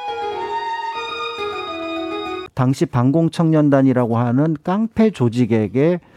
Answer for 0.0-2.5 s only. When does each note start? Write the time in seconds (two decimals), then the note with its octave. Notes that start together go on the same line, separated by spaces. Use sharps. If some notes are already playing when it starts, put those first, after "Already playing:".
Already playing: B4 G#5
0.08 A#4
0.22 G#4
0.32 F#4
0.37 G#4 A#5
0.95 A#4 D#6
1.09 A#4
1.38 G#4
1.52 F#4 D#6
1.67 E4
1.82 E4 D#6
1.96 F#4
2.11 G#4 D#6
2.26 F#4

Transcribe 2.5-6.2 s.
당시 방공청년단이라고 하는 깡패 조직에게